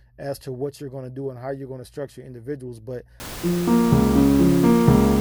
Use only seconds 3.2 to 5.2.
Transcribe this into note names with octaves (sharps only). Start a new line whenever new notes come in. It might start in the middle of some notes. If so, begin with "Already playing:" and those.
F3
A#3
C#2
C#3
F3
A#3
C#2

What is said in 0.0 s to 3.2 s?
as to what you're going to do and how you're going to structure individuals but